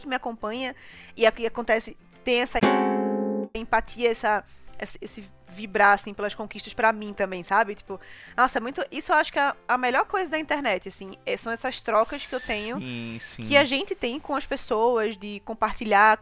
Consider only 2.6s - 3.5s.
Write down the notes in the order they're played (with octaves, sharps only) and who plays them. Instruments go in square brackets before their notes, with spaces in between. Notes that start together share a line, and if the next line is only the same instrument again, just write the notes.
[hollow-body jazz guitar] G#3 A3 C4 C#4 F#4 A4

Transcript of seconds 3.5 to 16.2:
empatia, essa, esse, vibrar, assim, pelas conquistas pra mim também, sabe? Tipo, nossa, é muito. Isso eu acho que é a melhor coisa da internet, assim. é- São essas trocas que eu tenho, Sim, sim. que a gente tem com as pessoas, de compartilhar